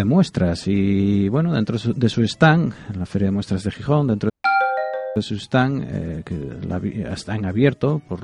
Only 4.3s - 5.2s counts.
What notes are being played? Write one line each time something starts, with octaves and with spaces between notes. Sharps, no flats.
G5 F6
C5
D#5
C5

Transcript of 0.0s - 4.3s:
de muestras y bueno dentro de su stand en la feria de muestras de Gijón dentro